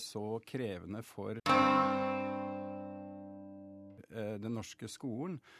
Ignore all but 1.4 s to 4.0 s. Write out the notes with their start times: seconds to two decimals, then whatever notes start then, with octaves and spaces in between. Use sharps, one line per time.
1.46 G2 C4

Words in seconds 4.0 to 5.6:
eh, den norske skolen